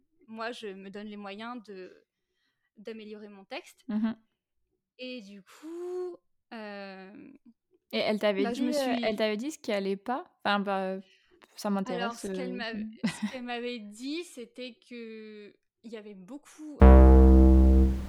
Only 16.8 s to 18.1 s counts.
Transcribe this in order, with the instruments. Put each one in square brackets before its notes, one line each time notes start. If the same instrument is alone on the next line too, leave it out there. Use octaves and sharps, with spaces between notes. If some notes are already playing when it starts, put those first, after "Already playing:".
[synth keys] C2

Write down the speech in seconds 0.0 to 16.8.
moi je me donne les moyens de d'améliorer mon texte. Et du coup. Et elle t'avait bah, dit, elle t'avait dit ce qui allait pas? Enfin, bah, ça m'intéresse. Alors, ce qu'elle m'avait dit, c'était que il y avait beaucoup.